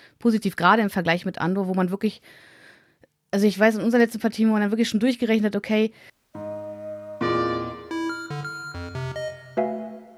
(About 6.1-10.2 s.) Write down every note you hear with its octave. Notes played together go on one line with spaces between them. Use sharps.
G#2 D#5
E2 A#2 C4 F4 G#4 D5
E4
F6
D3
F6
F2
C3
D#5
A3 F#4 B4 E5 F5 G#5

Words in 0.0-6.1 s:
positiv, gerade im Vergleich mit Andor, wo man wirklich, also ich weiß, in unserer letzten Partie, wo man dann wirklich schon durchgerechnet, hat, okay,